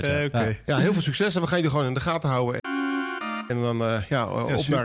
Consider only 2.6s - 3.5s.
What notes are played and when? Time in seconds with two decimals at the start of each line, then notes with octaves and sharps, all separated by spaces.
2.65 C#4 F4 F#4 G5
3.21 A3 D#4 D5 F5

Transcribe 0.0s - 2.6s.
Ja. Oké. Ja. Ja, heel veel succes en we gaan jullie gewoon in de gaten houden.